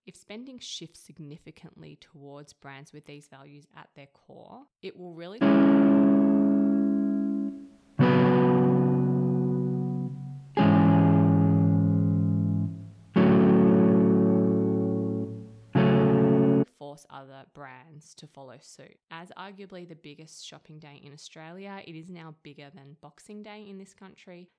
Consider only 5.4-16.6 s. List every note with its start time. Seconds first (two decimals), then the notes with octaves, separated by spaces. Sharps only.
5.41 G#3 C#4 E4
7.99 C#3 F#3 B3 F#4 B4
10.57 G#2 E3 G#3 C#4 G#4
13.16 A2 F#3 A3 C#4
15.75 C#3 F#3 A3 C#4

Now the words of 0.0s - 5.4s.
If spending shifts significantly towards brands with these values at their core, it will really